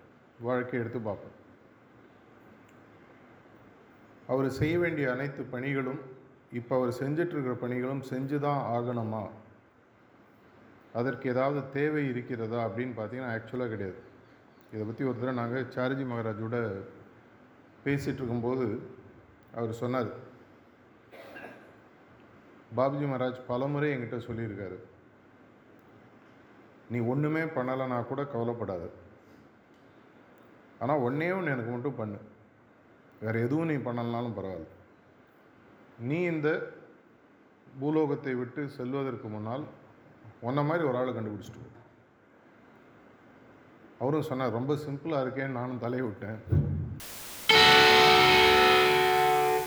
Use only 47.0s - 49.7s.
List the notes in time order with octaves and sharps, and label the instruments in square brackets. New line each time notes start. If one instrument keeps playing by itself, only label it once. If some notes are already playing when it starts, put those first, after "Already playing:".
[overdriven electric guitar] F#4 A4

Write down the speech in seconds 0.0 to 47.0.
வாழ்க்கையை எடுத்து பார்ப்போம். அவர் செய்ய வேண்டிய அனைத்து பணிகளும் இப்போ அவர் செஞ்சிட்ருக்கிற பணிகளும் செஞ்சு தான் ஆகணுமா? அதற்கு ஏதாவது தேவை இருக்கிறதா அப்படின்னு பார்த்தீங்கன்னா ஆக்சுவலாக கிடையாது. இதை பற்றி ஒரு தடவை நாங்கள் சாரஜி மகாராஜோட பேசிகிட்டு இருக்கும்போது அவர் சொன்னார். பாபுஜி மகாராஜ் பலமுறை என்கிட்ட சொல்லியிருக்காரு. நீ ஒன்றுமே பண்ணலைன்னா கூட கவலைப்படாத. ஆனால் ஒன்றே ஒன்று எனக்கு மட்டும் பண்ணு. வேறு எதுவும் நீ பண்ணலனாலும் பரவாயில்ல. நீ இந்த பூலோகத்தை விட்டு செல்வதற்கு முன்னால் உன்ன மாதிரி ஒரு ஆளை கண்டுபிடிச்சிட்டு அவரும் சொன்னார் ரொம்ப சிம்பிளாக இருக்கேன்னு நானும் தலையை விட்டேன்